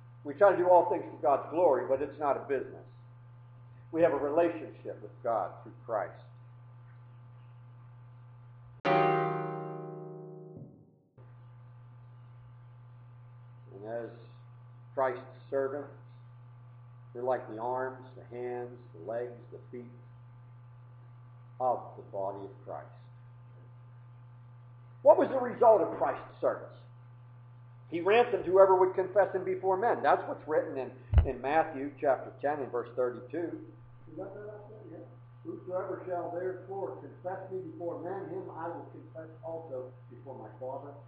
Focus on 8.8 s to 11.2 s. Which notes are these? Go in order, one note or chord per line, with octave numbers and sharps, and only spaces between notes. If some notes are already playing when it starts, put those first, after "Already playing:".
D#3 F#3 D#4 F4 G4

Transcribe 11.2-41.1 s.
And as Christ's servants, they're like the arms, the hands, the legs, the feet of the body of Christ. What was the result of Christ's service? He ransomed whoever would confess him before men. That's what's written in, in Matthew chapter 10 and verse 32. You got that up there? Yeah. Whosoever shall therefore confess me before men, him I will confess also before my Father